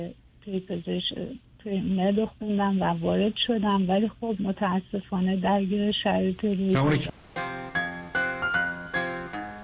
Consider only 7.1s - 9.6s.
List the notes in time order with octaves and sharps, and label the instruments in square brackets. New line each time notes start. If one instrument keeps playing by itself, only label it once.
[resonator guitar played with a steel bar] C3 F3 C4
[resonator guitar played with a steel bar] F2 [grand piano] G#6
[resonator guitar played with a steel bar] C3 F3 C4 [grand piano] F#6
[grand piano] F6
[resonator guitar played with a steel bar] F2 [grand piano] F#6
[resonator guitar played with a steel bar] C3 F3 C4 [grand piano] G#6
[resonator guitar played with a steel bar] G#2